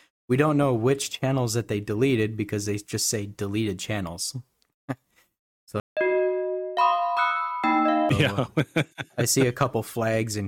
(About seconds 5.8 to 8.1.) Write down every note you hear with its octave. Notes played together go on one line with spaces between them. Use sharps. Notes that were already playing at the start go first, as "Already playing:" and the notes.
F#4 D#5
F5 B5 C6 D#6
B5 D#6 E6 F#6 C#7
A#3 D#4 G5 B5 E6 C7
D#5 F5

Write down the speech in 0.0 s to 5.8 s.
We don't know which channels that they deleted because they just say deleted channels. so